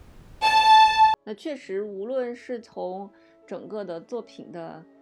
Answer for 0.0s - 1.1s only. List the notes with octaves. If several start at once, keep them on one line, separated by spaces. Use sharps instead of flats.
A5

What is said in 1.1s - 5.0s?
那确实，无论是从整个的作品的